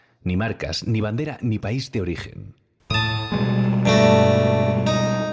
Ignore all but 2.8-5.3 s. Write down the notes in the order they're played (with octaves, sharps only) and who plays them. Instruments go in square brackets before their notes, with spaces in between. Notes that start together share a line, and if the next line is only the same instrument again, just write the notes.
[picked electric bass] A2 [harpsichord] A5 D#6
[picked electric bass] B2 G3 G#3
[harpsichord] G2 A3 F#4
D#4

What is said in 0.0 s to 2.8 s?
ni marcas, ni bandera, ni país de origen.